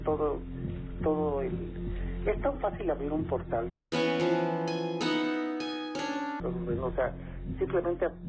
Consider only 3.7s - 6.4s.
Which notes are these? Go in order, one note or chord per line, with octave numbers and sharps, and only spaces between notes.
E3 B3 C#4 C#6
E3 F3
G#5
B3 D#4 E5 F#5
G#5
C#4 D4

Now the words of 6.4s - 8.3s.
Rubén, o sea, simplemente